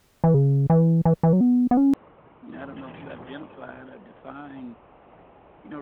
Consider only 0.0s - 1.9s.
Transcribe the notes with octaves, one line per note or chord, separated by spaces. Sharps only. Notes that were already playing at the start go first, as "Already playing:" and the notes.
E3
C#3
E3
E3
E3
F#3
B3
B3
C#4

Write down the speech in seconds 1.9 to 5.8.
you know, I don't know if you identified or define, you know,